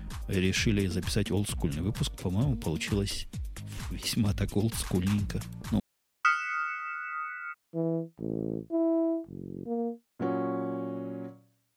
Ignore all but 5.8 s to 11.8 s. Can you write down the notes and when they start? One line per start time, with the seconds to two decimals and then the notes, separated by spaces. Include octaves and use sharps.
6.25 D#6 F6 F#6 B6 C#7 E7
7.74 E3
8.19 A1
8.72 E4
9.27 F#1
9.66 A#3
10.19 A#2 F#3 C#4